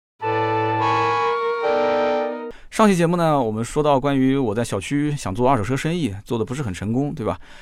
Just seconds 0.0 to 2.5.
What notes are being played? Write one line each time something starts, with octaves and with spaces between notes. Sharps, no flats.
A2 A4 B4 D5 A5
A#4 G#5 B5 C#6
B3 D#4 A4 D5 G5